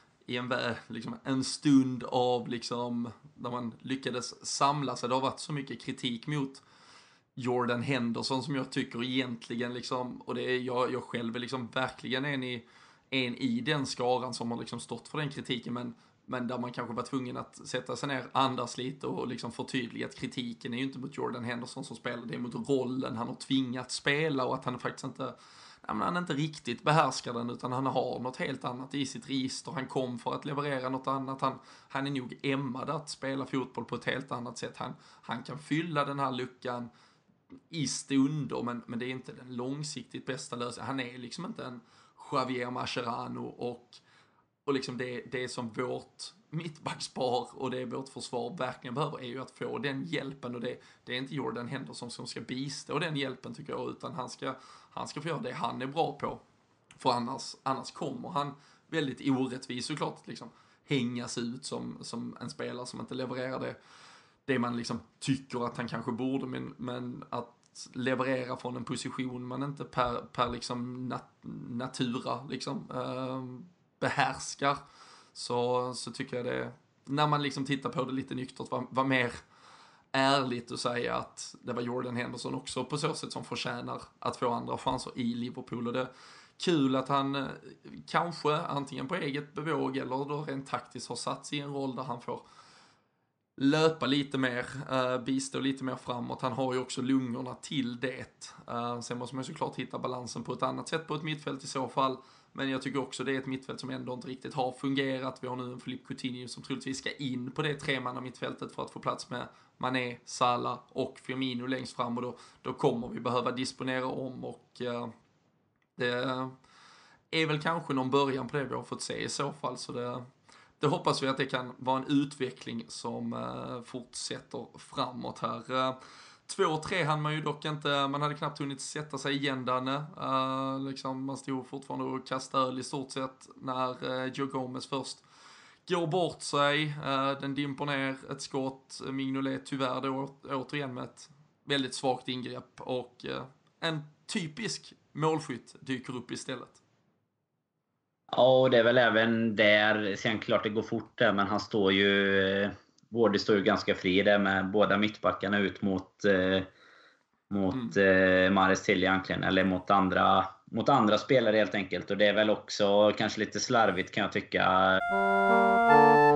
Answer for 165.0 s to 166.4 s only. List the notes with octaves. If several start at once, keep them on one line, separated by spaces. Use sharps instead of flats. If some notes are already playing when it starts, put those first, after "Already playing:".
Already playing: F5
G3
A#3
D3 A5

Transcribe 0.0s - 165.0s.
i en, liksom, en stund av liksom, när man lyckades samla sig. Det har varit så mycket kritik mot Jordan Henderson som jag tycker egentligen liksom, och det är jag, jag själv är liksom verkligen en i, en i den skaran som har liksom stått för den kritiken. Men men där man kanske var tvungen att sätta sig ner, andas lite och liksom förtydliga att kritiken är ju inte mot Jordan Henderson som spelar, det är mot rollen han har tvingats spela och att han faktiskt inte Nej, men han inte riktigt behärskar den utan han har något helt annat i sitt register. Han kom för att leverera något annat. Han, han är nog ämmad att spela fotboll på ett helt annat sätt. Han, han kan fylla den här luckan i stunder men, men det är inte den långsiktigt bästa lösningen. Han är liksom inte en Javier Mascherano och och liksom det, det som vårt mittbackspar och det vårt försvar verkligen behöver är ju att få den hjälpen och det, det är inte Jordan Henderson som ska bistå den hjälpen tycker jag utan han ska, han ska få göra det han är bra på. För annars, annars kommer han väldigt orättvis såklart liksom hängas ut som, som en spelare som inte levererar det, det man liksom tycker att han kanske borde men, men att leverera från en position man inte per, per liksom nat natura liksom Uh, behärskar så, så tycker jag det, när man liksom tittar på det lite nyktert, var, var mer ärligt att säga att det var Jordan Henderson också på så sätt som förtjänar att få andra chanser i Liverpool. Och det är kul att han eh, kanske antingen på eget bevåg eller då rent taktiskt har satt sig i en roll där han får löpa lite mer, eh, bistå lite mer framåt. Han har ju också lungorna till det. Eh, sen måste man såklart hitta balansen på ett annat sätt på ett mittfält i så fall. Men jag tycker också det är ett mittfält som ändå inte riktigt har fungerat. Vi har nu en Filip Coutinho som troligtvis ska in på det tremanna mittfältet för att få plats med Mané, Salah och Firmino längst fram och då, då kommer vi behöva disponera om och eh, det är väl kanske någon början på det vi har fått se i så fall. Så det, det hoppas vi att det kan vara en utveckling som eh, fortsätter framåt här. Eh, 2-3 hann man ju dock inte, man hade knappt hunnit sätta sig igen Danne. Uh, liksom, man stod fortfarande och kastade öl i stort sett när uh, Joe Gomez först går bort sig. Uh, den dimper ner ett skott. Mignolet tyvärr då återigen med ett väldigt svagt ingrepp och uh, en typisk målskytt dyker upp istället. Ja, och det är väl även där. Sen klart det går fort där, men han står ju... Både står ju ganska fri där med båda mittbackarna ut mot... Eh, mot mm. eh, Maris till egentligen. Eller mot andra, mot andra spelare helt enkelt. Och det är väl också kanske lite slarvigt kan jag tycka.